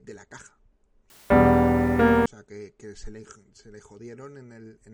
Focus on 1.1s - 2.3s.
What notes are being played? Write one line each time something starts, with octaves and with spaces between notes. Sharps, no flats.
E1 E2 B2 G3
A#3